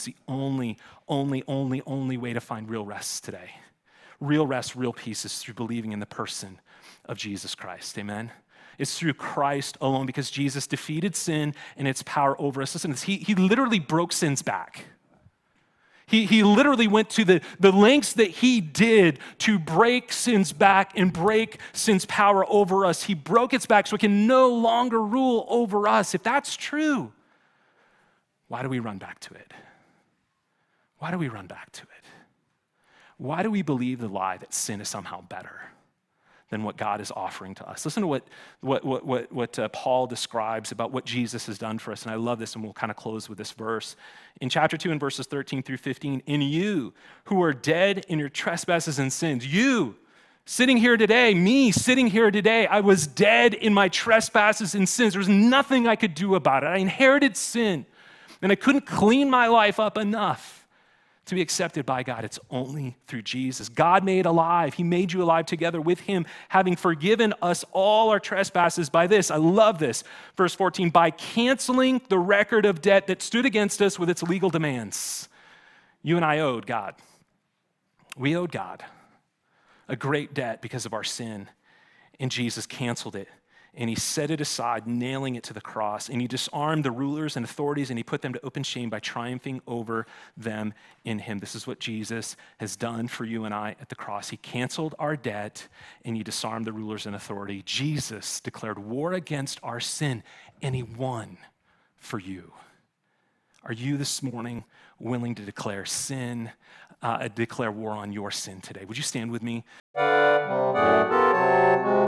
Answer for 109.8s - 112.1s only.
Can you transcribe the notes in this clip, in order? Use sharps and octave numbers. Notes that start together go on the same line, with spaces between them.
D3 B4 D5 F5 F#5
C3 G3
F#2 A2 A3 G#4 D5 F#5
B3 F4 G4 A4 A#4 A5
C3 F#3 C#5 A5
C3 G#3 F#4